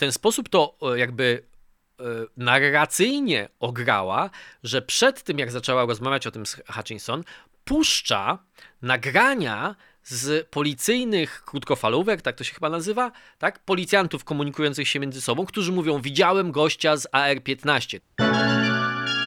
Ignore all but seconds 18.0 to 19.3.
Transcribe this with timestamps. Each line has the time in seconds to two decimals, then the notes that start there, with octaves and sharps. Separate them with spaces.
18.18 B2 A3 C#4 F#6 A6
18.33 F6 G#6
18.47 F#6 A6
18.63 D6 F#6
19.06 F6 G#6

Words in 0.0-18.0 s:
ten sposób to e, jakby narracyjnie ograła, że przed tym, jak zaczęła rozmawiać o tym z Hutchinson, puszcza nagrania z policyjnych krótkofalówek, tak to się chyba nazywa, tak? Policjantów komunikujących się między sobą, którzy mówią: Widziałem gościa z AR-15,